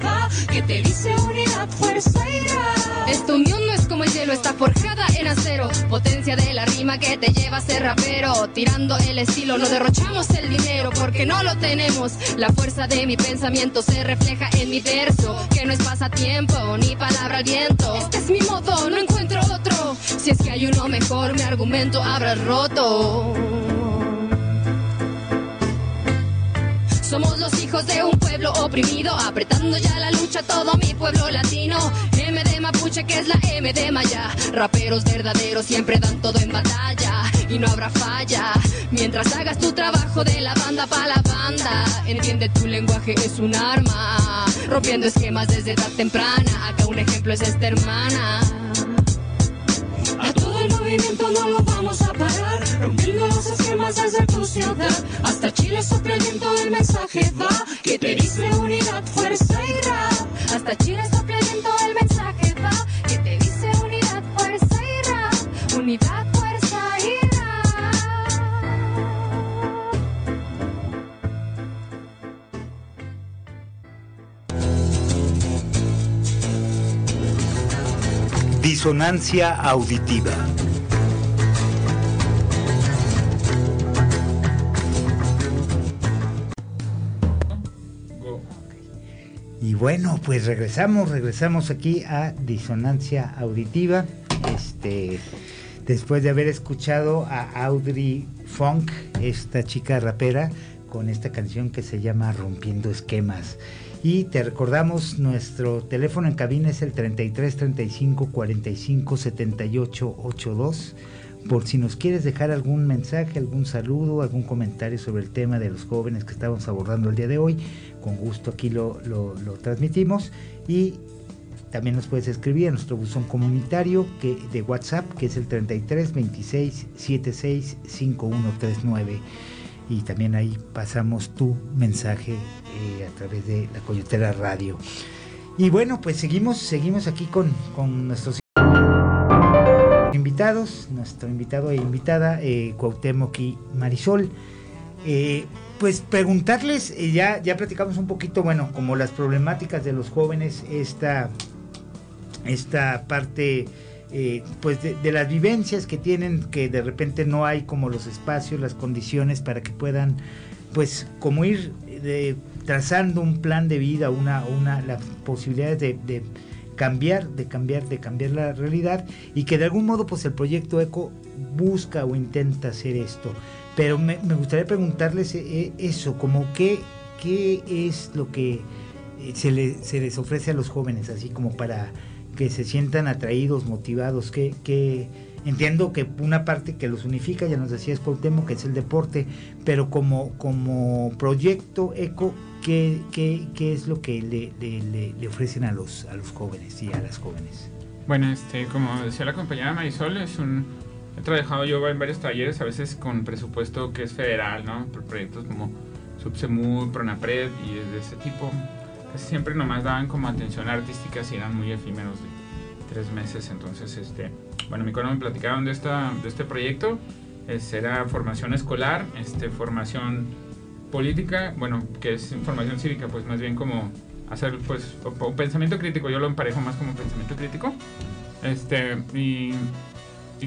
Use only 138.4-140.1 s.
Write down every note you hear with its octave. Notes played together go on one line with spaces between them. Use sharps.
F1 F2 D3 F6
F6
A1 G2 D3 F3 D6
C6
D5
C5
C5
D5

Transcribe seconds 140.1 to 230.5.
invitados, nuestro invitado e invitada, eh, Cuauhtémoc y Marisol. Eh, pues preguntarles, eh, ya, ya platicamos un poquito, bueno, como las problemáticas de los jóvenes, esta, esta parte pues de, las vivencias que tienen, que de repente no hay como los espacios, las condiciones para que puedan pues como ir de, trazando un plan de vida, una, una las posibilidades de, cambiar, de cambiar, de cambiar la realidad y que de algún modo pues el proyecto ECO busca o intenta hacer esto. Pero me, me gustaría preguntarles eh, eso, como qué, qué es lo que eh, se, le, se, les ofrece a los jóvenes, así como para que se sientan atraídos, motivados, qué, qué Entiendo que una parte que los unifica, ya nos decía Cuauhtémoc, que es el deporte, pero como, como proyecto eco, ¿qué, qué, qué es lo que le, le, le, ofrecen a los, a los jóvenes y a las jóvenes? Bueno, este, como decía la compañera Marisol, es un, he trabajado yo en varios talleres, a veces con presupuesto que es federal, ¿no? Por proyectos como Subsemud, Pronapred y de ese tipo. Casi siempre nomás daban como atención artística y eran muy efímeros de tres meses, entonces este bueno, mi cono me platicaron de, esta, de este proyecto. Será formación escolar, este, formación política, bueno, que es formación cívica, pues más bien como hacer pues un pensamiento crítico, yo lo emparejo más como pensamiento crítico. Este, y y